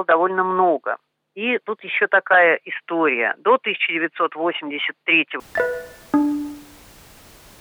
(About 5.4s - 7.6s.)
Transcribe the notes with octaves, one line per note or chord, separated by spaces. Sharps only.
B4 E5 A6
D4